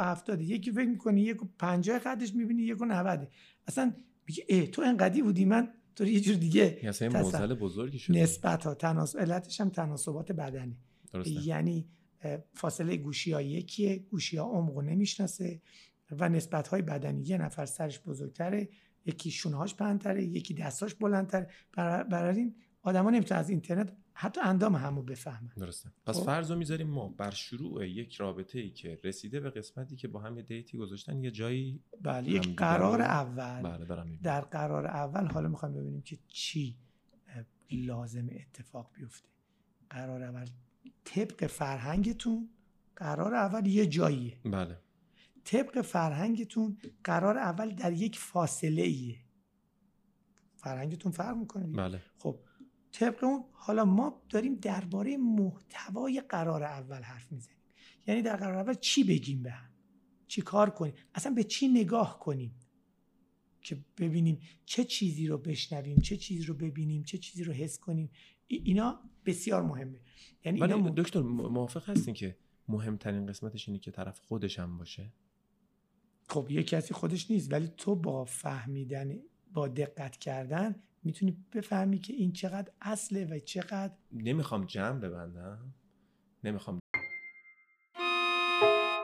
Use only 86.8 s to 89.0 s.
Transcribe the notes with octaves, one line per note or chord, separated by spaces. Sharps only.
C7
F4 D#6
G#4 E5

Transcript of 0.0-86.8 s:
و هفتاده. یکی فکر می‌کنی یک و پنجاه قدش می‌بینی یک و نوده اصلا میگه ای تو انقدی بودی؟ من تو یه جور دیگه یعنی موزل بزرگی شده. نسبت ها تناسب علتش هم تناسبات بدنی درسته. یعنی فاصله گوشی ها یکیه گوشی ها عمق نمی‌شناسه و نسبت های بدنی. یه نفر سرش بزرگتره یکی شونهاش پهنتره یکی دستاش بلندتره. برای این آدما نمی‌تونن از اینترنت حتی اندام همو بفهمن. درسته. پس خب؟ فرض رو می‌ذاریم ما بر شروع یک رابطه ای که رسیده به قسمتی که با هم یه دیتی گذاشتن یه جایی بله یک قرار اول. بله دارم در قرار اول حالا می‌خوایم ببینیم که چی لازم اتفاق بیفته. قرار اول طبق فرهنگتون قرار اول یه جاییه. بله. طبق فرهنگتون قرار اول در یک فاصله ایه فرهنگتون فرق می‌کنه بله. خب طبق اون حالا ما داریم درباره محتوای قرار اول حرف می‌زنیم. یعنی در قرار اول چی بگیم به هم؟ چی کار کنیم؟ اصلا به چی نگاه کنیم؟ که ببینیم چه چیزی رو بشنویم چه چیزی رو ببینیم چه چیزی رو حس کنیم. اینا بسیار مهمه. یعنی اینا دکتر موافق هستین که مهمترین قسمتش اینه که طرف خودش هم باشه؟ خب یه کسی خودش نیست ولی تو با فهمیدن با دقت کردن می‌تونی بفهمی که این چقدر اصله و چقدر نمی‌خوام جمع ببندم. نمی‌خوام